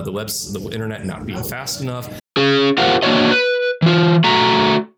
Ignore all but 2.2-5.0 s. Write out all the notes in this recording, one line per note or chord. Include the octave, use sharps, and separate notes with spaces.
C#4 G#4
F4 G4 A#4 C5 F5 F#5
A#3 B3 D4 F#4 C#5 D#5
B4
E3 F4
A3 F#4 E5 A#5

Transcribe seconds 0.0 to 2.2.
the webs, the internet not being fast enough.